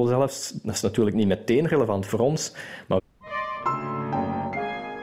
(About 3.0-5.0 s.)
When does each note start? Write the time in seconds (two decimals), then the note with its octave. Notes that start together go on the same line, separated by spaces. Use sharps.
3.25 D5 D#5 C6
3.66 D2 G#2 C#3 C6 E6
4.12 F#1 G5
4.53 G#1 G#4 F5 G#5 C7